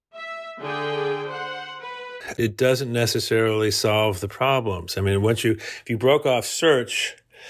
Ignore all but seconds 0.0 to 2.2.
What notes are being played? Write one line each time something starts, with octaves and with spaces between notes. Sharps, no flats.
E5
D3 G#4 G5
C5 F#5
B4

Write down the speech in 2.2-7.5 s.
it doesn't necessarily solve the problems. I mean, once you, if you broke off search,